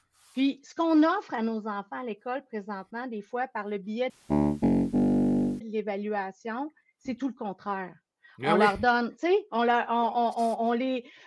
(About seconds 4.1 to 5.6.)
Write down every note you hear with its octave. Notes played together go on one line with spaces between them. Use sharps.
D2
F#1
G1